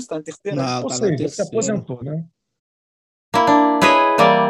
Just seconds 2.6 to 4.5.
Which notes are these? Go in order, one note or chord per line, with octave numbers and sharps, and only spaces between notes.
A#3 E4
D4
E4 G#4 B4 C#5 D#5 E5
E3 G3 A#3 C4 D5